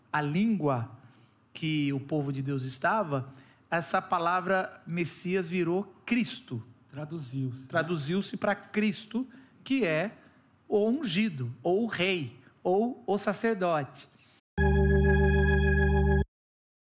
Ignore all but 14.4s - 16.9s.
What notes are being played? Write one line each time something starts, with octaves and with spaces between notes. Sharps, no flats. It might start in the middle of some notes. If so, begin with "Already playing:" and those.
D2 G3 G#5